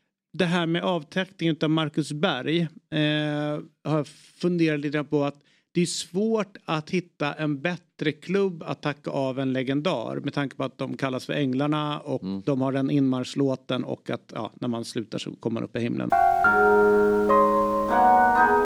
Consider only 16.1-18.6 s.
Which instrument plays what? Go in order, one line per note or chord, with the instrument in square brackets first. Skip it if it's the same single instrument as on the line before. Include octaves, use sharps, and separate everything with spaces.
[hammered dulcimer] F#4 [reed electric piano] F5 G5
[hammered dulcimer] G#2 F#3 [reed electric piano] F6
[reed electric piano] C#5 C6 [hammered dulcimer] D#5
[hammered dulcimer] B2 A#3 F#5
B3 D#4 G#4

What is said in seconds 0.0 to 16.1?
Det här med avtäckningen av Marcus Berg. Eh, har jag funderat lite på att det är svårt att hitta en bättre klubb att tacka av en legendar med tanke på att de kallas för Änglarna och de har den inmarschlåten och att ja, när man slutar så kommer man upp i himlen